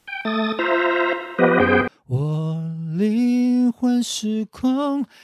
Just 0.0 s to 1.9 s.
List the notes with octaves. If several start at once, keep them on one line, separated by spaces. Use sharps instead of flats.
G5
A3 D#6 A6
F4 C5 E5 A#5
F3 B3 G4 B4 D#5
F#2 B3 G#4 C5 G5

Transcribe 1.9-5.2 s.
我灵魂失控，